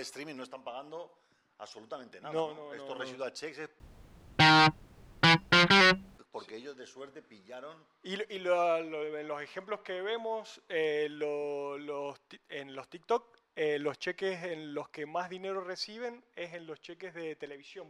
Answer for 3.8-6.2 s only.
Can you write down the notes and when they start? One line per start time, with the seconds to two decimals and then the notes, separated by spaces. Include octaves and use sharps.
4.40 D#3
5.24 E3
5.53 F3
5.71 G3
5.80 F#3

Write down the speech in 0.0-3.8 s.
streaming no están pagando absolutamente nada. No, Estos residual checks es